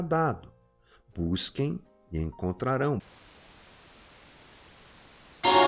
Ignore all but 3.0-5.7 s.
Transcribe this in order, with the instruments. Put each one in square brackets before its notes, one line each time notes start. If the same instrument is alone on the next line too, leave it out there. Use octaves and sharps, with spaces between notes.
[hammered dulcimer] C#4 [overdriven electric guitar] F4 F#4 [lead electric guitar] A#5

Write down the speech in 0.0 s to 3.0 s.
dado. Busquem e encontrarão.